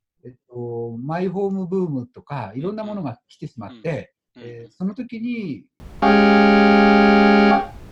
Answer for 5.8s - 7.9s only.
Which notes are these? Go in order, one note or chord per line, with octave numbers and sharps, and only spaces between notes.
G#3 C#4 G4 F5